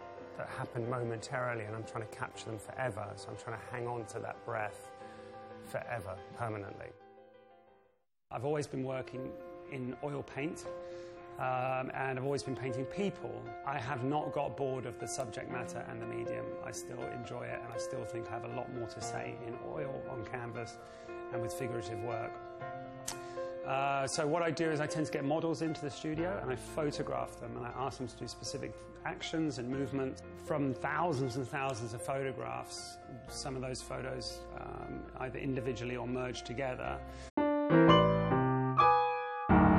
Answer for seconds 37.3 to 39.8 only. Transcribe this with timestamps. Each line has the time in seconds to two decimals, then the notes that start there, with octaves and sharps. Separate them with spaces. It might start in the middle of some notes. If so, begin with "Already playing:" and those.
37.37 D4
37.70 E3 C4 A#4
37.87 A1 B4 D5 C6 D6 F#7
38.31 C3
38.77 B4 G#5 D6 D#6
39.49 F#1 D2 G#2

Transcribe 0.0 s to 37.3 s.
that happen momentarily and I'm trying to capture them forever. So I'm trying to hang on to that breath forever, permanently. I've always been working in oil paint. Um, and I've always been painting people. I have not got bored of the subject matter and the medium. I still enjoy it, and I still think I have a lot more to say in oil, on canvas, and with figurative work. Uh, so what I do is I tend to get models into the studio and I photograph them and I ask them to do specific actions and movements from thousands and thousands of photographs. Some of those photos um, either individually or merged together.